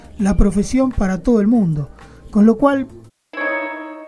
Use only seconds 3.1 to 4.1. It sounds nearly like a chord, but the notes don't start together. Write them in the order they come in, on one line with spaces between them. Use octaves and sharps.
E4 C#5 D#4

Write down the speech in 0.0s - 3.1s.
la profesión para todo el mundo. Con lo cual